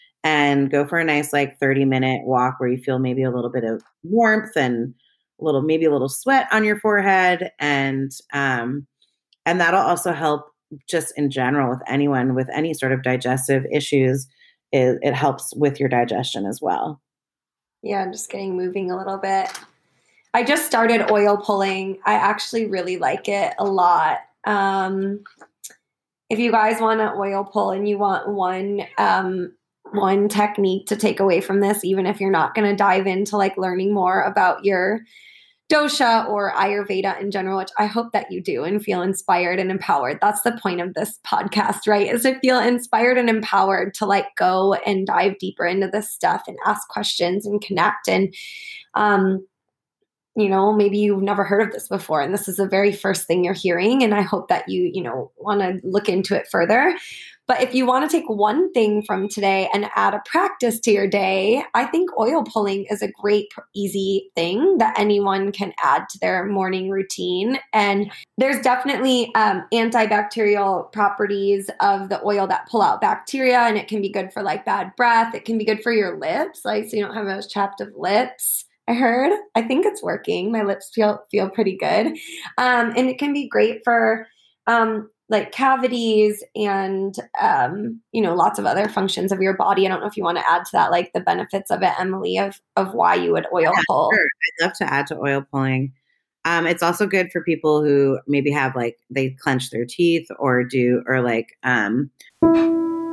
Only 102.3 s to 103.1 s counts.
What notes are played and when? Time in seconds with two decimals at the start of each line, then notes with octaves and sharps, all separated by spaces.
102.42 E4